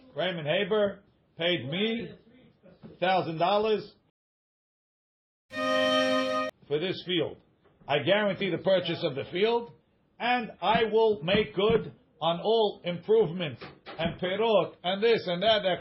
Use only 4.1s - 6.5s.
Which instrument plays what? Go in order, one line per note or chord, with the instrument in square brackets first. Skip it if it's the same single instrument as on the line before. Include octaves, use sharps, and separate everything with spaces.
[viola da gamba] C4 D#5